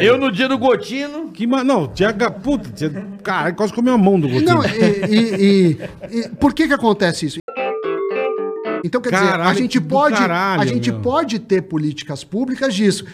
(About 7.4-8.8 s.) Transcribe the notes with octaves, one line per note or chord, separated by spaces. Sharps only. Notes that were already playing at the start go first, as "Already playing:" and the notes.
B4
G3 C4
A4
E3 G4
G4
G3 C4 A4
A4
G2 A4
E4
D#3 F#3 A3